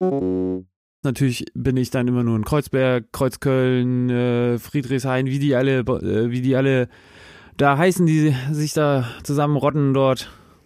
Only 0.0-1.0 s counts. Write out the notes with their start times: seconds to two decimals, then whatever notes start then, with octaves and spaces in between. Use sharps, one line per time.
0.01 F#3
0.11 C#3
0.21 F#2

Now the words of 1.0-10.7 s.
Natürlich bin ich dann immer nur in Kreuzberg, Kreuzköln, äh, Friedrichshain, wie die alle, äh, wie die alle da heißen, die sich da zusammenrotten dort